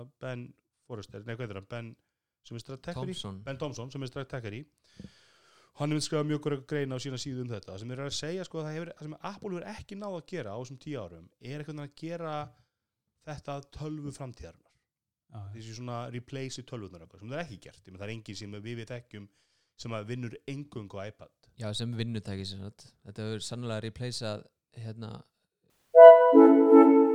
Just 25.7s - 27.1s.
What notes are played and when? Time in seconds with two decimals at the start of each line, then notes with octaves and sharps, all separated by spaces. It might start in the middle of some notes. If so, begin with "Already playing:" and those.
25.95 B4 E5 B5
26.32 C#4 E4 A4
26.68 C#4 E4 A4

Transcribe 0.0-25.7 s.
Ben Forrester, nei hvað er hann, Ben sem er strategari, Thompson. Ben Thompson sem er strategari hann hefur skrifað mjög greina á sína síðu um þetta. Sem er að segja sko að það hefur, það sem Apple hefur ekki náð að gera á þessum tíu árum er eitthvað að gera þetta að tölvu framtíðarnar já, þessi svona replace tölvunar sem það er ekki gert, það er engin sem við við þekkjum sem að vinnur engungu á iPad. Já, sem vinnutæki sem sagt. Þetta hefur sannlega replaceað hérna